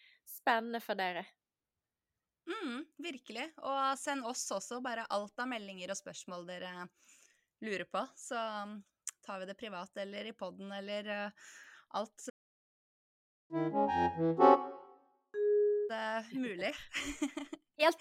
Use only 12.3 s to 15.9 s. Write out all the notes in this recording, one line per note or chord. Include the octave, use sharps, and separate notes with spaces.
D#3 E4
G#3 C#4
F2 G5 G#5 A#5
E3
C4 C#4 F#4 G4 A4
G#4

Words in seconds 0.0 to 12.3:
spennende for dere. Mm, virkelig. Og send oss også bare alt av meldinger og spørsmål dere lurer på. Så um, tar vi det privat eller i poden eller uh, alt